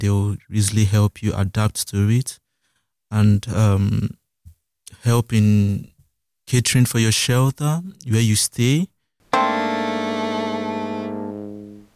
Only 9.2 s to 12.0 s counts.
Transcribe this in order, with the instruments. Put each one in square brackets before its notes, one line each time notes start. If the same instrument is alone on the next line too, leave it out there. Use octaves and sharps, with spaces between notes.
[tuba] G#2 [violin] A3 [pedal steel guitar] A#3 D4 [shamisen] C4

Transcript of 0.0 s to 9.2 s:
they'll easily help you adapt to it and um, help in catering for your shelter, where you stay,